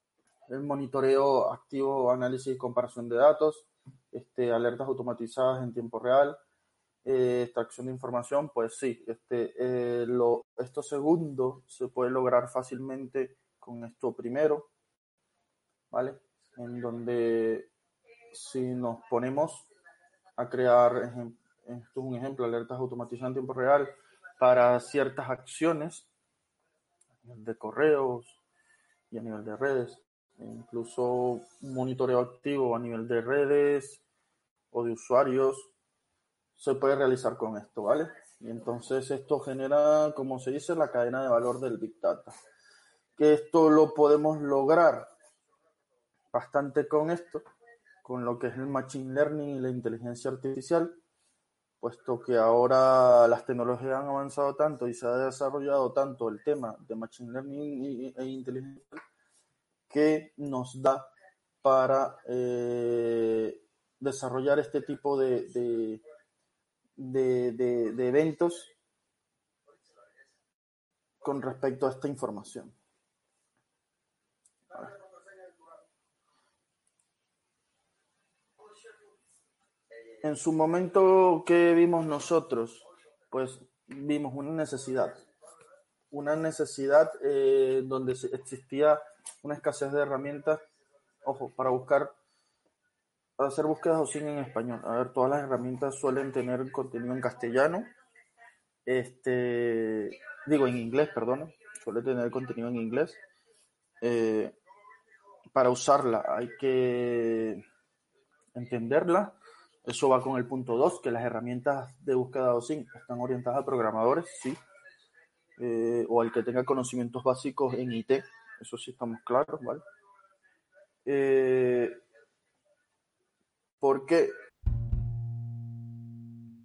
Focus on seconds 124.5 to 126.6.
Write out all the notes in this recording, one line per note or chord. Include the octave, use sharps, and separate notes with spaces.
A#2
A#2